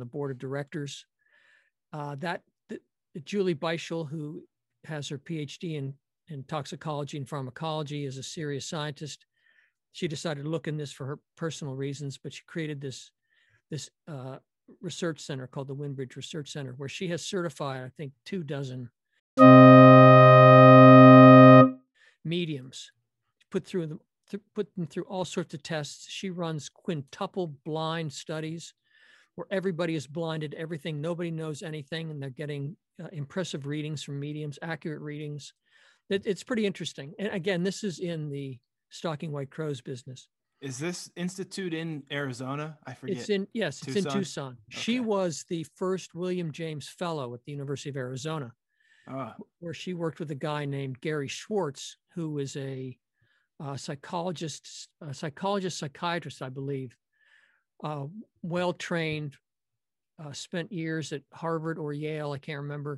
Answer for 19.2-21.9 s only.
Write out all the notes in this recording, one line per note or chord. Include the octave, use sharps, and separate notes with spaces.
C3 C4 D#5